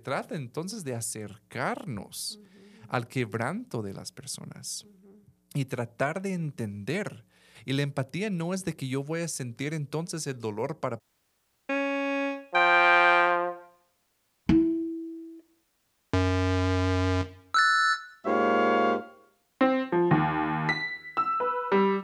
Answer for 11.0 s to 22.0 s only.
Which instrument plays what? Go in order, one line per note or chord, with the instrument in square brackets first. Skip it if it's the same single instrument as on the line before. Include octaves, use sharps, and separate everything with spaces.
[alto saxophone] C#4
[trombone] F3 [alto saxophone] G5
[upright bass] E4
[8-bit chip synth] F#2
E6 F#6 A6
[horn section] G#2 A#3 F4 G4 C#5 F5
[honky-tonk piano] C4
F3
D#2
B6
E6
B4
G3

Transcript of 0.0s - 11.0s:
trata entonces de acercarnos al quebranto de las personas y tratar de entender. Y la empatía no es de que yo voy a sentir entonces el dolor para